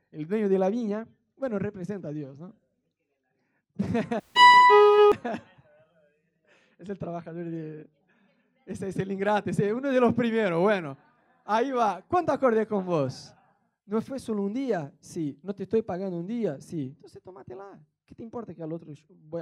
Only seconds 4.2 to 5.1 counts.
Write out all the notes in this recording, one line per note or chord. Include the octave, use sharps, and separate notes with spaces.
B5
G#4